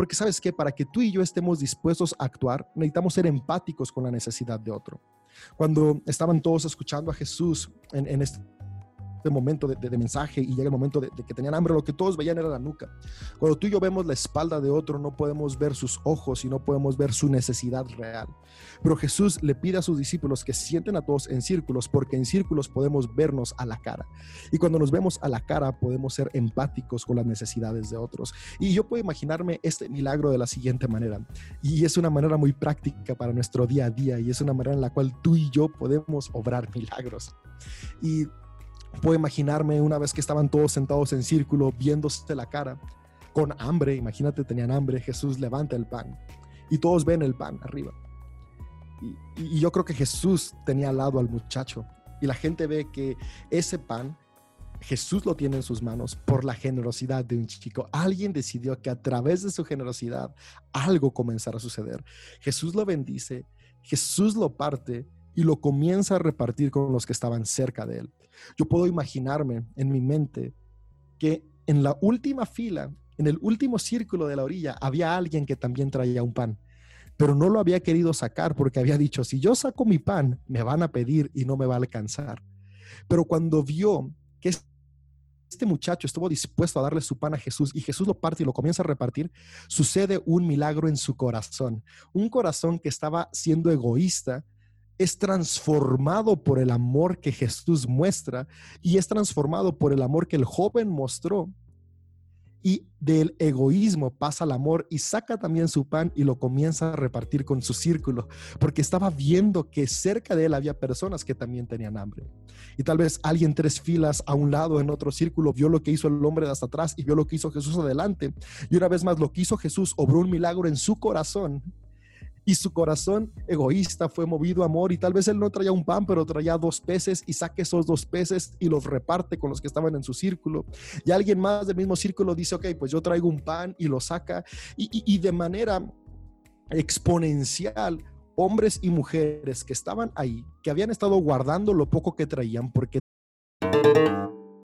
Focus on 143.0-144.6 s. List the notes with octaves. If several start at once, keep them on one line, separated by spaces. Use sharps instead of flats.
F#2
D3
D3
D#3
G2